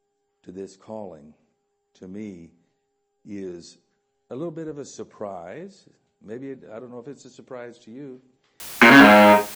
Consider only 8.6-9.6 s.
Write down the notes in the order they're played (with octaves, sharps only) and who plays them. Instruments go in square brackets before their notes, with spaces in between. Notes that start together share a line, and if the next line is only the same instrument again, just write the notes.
[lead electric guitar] A#2
C#3
G#2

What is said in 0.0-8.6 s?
to this calling to me is a little bit of a surprise. Maybe, it, I don't know if it's a surprise to you,